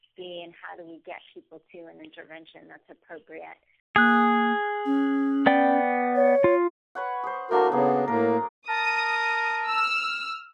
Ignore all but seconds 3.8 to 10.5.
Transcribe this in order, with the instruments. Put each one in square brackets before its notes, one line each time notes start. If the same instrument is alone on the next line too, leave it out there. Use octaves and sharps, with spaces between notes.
[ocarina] A#3 [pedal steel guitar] G#4 F#6
[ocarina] C#4
[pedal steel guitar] B3 D5 G5
[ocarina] C#5
[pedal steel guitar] F4
[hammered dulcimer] B4 C#5 F#5
G#4 C5
[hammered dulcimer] A2 A#3 D4 [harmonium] F#4 A#4
[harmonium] C#3 B3 [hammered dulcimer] F#3 A#3 G#4
[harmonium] A2 A#3 [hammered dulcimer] A#4
[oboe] A#4 [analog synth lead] A5 [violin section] D#6
[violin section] E6 F6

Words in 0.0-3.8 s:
be, and how do we get people to an intervention that's appropriate?